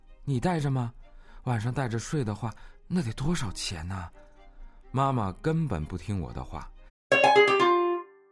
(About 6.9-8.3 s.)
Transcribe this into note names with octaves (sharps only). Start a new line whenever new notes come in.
C#5
G#5
G#4
G4
F4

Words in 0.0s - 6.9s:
你带着吗？晚上带着睡的话，那得多少钱呢？妈妈根本不听我的话。